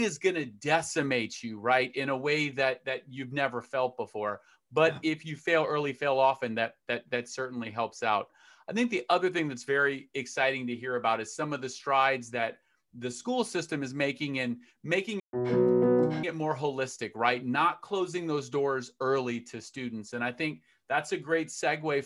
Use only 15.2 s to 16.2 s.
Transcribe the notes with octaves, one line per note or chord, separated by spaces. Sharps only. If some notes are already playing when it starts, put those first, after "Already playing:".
B2
F#3 B3
B2
F#3 B3
D#3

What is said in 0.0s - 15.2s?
is going to decimate you, right? In a way that that you've never felt before. But yeah. if you fail early, fail often, that that that certainly helps out. I think the other thing that's very exciting to hear about is some of the strides that the school system is making and making